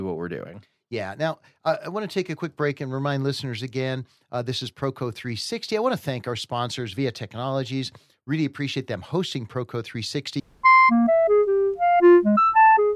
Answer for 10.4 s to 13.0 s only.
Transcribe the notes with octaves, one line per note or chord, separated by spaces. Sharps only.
C6
A#3
E5
G#4
G4
F5
F4
G#3
E6
A5
G#4